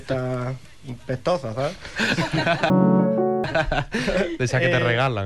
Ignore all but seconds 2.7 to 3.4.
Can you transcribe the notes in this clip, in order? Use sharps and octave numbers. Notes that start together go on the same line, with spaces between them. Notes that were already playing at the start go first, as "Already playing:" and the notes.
Already playing: C#3 E3 F#3 D4
A3
C#5
F#4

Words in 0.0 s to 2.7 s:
estas pestosas, ¿sabes?